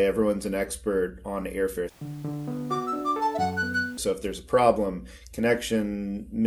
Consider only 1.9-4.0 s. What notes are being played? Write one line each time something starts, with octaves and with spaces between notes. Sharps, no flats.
D3
D3
B3
F#4 D6
E6
D4
D6
A4
A5
E5
F#2 F#5
F#6
B3
F#6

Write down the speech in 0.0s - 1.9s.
Everyone's an expert on airfare.